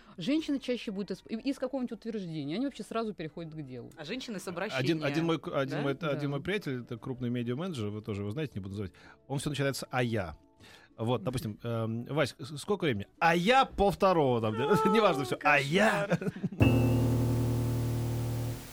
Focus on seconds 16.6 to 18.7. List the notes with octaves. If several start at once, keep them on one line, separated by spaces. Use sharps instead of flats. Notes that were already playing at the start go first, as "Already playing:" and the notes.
D#1 C4 E7 F7